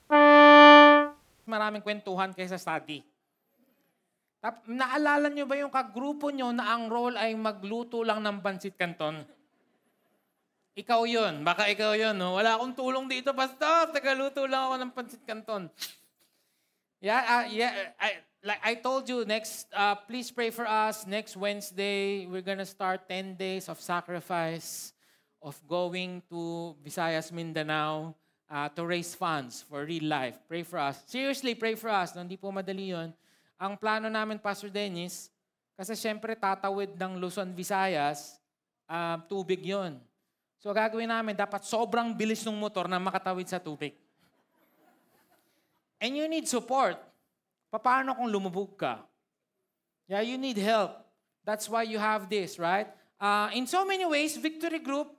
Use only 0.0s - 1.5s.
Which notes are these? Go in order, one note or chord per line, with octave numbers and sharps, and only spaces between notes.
D4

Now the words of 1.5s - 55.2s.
maraming kwentuhan kaysa study. Tap, naalala nyo ba yung kagrupo nyo na ang role ay magluto lang ng bansit kanton? Ikaw yun. Baka ikaw yun. No? Wala akong tulong dito, Pastor. Tagaluto lang ako ng pansit canton. Yeah, uh, yeah. I, like I told you, next, uh, please pray for us. Next Wednesday, we're gonna start 10 days of sacrifice, of going to Visayas, Mindanao, uh, to raise funds for real life. Pray for us. Seriously, pray for us. Hindi po madali yun. Ang plano namin, Pastor Dennis, kasi syempre tatawid ng Luzon, Visayas, uh, tubig yon. So gagawin namin, dapat sobrang bilis ng motor na makatawid sa tubig. And you need support. Paano kung lumubog ka? Yeah, you need help. That's why you have this, right? Uh, in so many ways, Victory Group